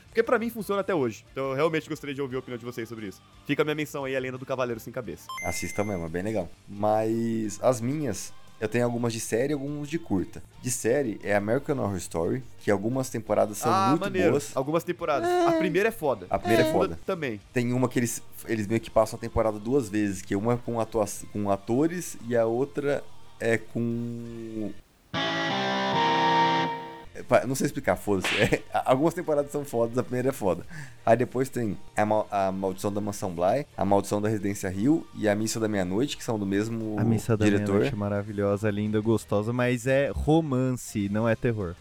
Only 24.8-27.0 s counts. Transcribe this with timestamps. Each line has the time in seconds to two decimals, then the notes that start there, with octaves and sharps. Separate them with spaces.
25.14 E3 C#4
25.49 G3 C4
25.93 E3 C4 A#4